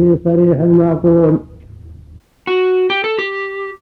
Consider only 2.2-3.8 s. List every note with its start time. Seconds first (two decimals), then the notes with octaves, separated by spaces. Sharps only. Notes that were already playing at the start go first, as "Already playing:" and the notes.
2.47 F#4
2.90 G4
3.04 A4
3.19 G4